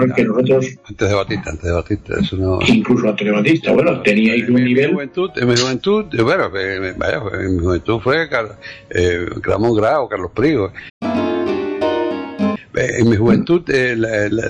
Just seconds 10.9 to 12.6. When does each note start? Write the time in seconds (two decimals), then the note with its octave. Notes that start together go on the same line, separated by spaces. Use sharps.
11.02 A#3 B3 C#4 D4 E4
11.14 C#4 D#4 F4 A4
11.46 D4 F#4 G4
11.81 D#4 F4 F#4 A#4 D5 D#5
12.11 C#4
12.39 G#3 C4 A4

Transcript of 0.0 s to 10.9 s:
al que nosotros, Antes de Batista, antes de Batista, eso no... incluso antes de Batista, bueno, teníais En un mi, nivel juventud, en mi juventud, eh, bueno, eh, vaya, en mi juventud fue eh, Ramón Grau, Carlos Prigo.